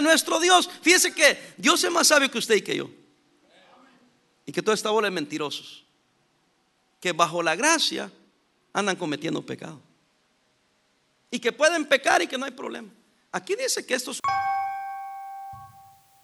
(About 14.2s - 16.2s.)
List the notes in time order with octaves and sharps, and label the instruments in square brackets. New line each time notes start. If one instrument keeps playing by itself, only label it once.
[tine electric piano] G5 C#6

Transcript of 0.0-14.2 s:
nuestro Dios. Fíjese que Dios es más sabio que usted y que yo. Y que toda esta bola de mentirosos. Que bajo la gracia andan cometiendo pecado. Y que pueden pecar y que no hay problema. Aquí dice que estos